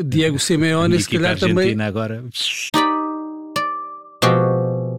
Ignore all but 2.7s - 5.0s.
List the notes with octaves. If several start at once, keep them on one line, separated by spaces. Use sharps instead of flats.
D#4 G4 D5 B5
D5
B2 F3 G#3 C4 F#4 G4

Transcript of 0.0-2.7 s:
Diego Simeone, se calhar também. agora.